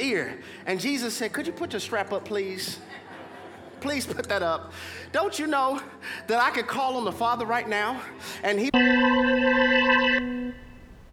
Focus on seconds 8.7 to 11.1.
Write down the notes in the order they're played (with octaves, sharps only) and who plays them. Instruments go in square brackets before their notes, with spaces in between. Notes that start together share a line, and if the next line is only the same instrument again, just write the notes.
[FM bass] B3 [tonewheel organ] C5 A5 B5